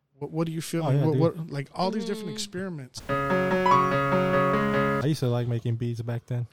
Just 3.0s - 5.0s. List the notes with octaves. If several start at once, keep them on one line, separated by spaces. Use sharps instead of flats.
C#3
F#3
F#3
B5
C#3 C#6
C#3
F#3
C#3
G#3
C#3